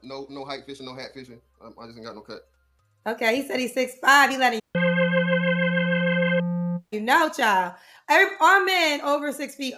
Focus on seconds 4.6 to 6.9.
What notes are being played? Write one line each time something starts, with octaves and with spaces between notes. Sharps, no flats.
F3 C5